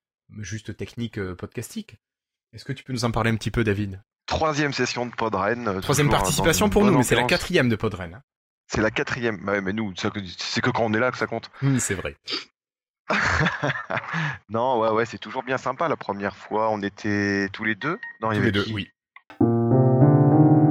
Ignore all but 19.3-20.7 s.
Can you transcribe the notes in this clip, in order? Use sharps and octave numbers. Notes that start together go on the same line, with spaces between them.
A#2
C3
D3
D#3